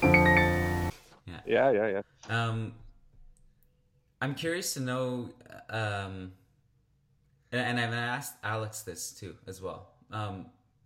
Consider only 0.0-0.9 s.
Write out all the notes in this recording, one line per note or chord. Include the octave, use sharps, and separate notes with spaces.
F2 D3 F3 D7
C#7
A#6
A6 C#7